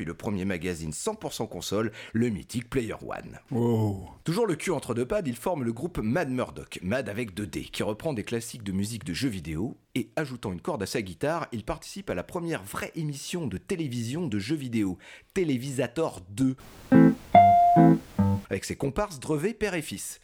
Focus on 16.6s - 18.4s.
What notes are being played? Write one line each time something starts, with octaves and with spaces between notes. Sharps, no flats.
E3 A3 C4
G2 F5
E3 A3 C4
G2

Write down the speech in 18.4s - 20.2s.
avec ses comparses Drevet, père et fils.